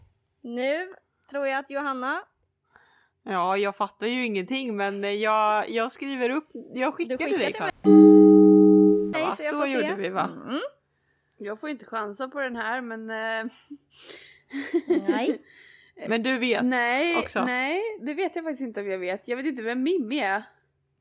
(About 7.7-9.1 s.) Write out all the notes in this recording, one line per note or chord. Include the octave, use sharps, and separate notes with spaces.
G3 D#4 G#4